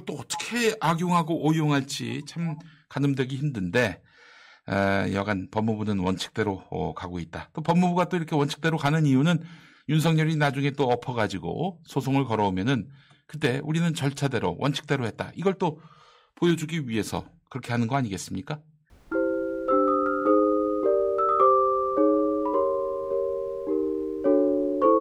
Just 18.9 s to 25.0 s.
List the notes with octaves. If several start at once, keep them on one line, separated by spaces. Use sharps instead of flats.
E4 G4 C5 F6
D4 G4 C5 E6
D#6
F6
D#4 G#4 C5 D#6
G4 A#4 D5
E6
D#6
G4 C5 D6
D#4 G#4 C#5
B5
G4 A#4 C#5 C6
G4 A#4 C#5
D#4 G4 A#4
D4 F#4 A4 C#5
E4 A4 C5 C#6